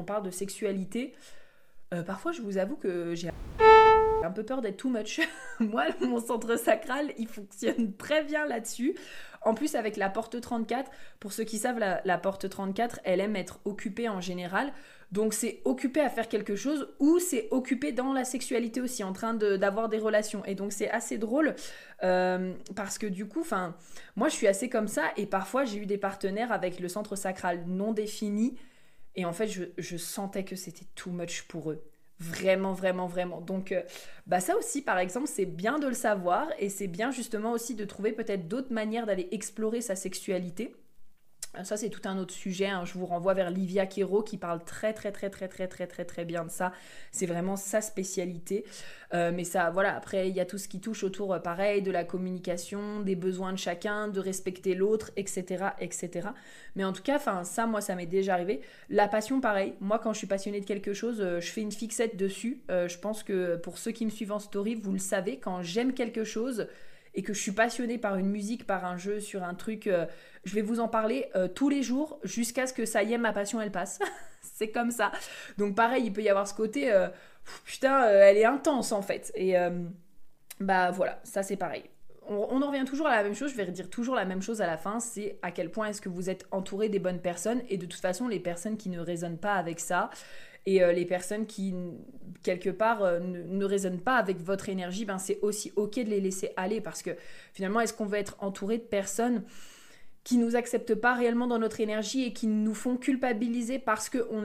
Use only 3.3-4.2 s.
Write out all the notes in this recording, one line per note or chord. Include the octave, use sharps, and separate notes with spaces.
A4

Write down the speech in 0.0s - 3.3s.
parle de sexualité, euh, parfois, je vous avoue que j'ai